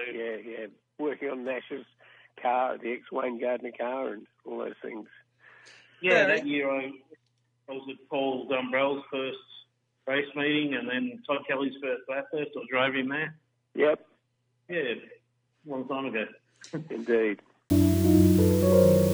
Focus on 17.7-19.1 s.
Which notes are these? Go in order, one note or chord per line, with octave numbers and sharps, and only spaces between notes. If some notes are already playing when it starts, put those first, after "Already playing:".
F#2 D4 E4
F#3
D#4 F4
F#2
F#2 A4 B4
F#3 C#5
A#4 C5
D#3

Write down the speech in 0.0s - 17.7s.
yeah, yeah. Working on Nash's car, the ex Wayne Gardner car, and all those things. yeah, that year I I was at Paul Dumbrell's first race meeting, and then Todd Kelly's first Bathurst. I drove him there. Yep. Yeah, long time ago. Indeed.